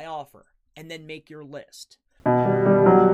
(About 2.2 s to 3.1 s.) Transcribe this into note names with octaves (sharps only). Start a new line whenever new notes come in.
B2
G3
G3
F#3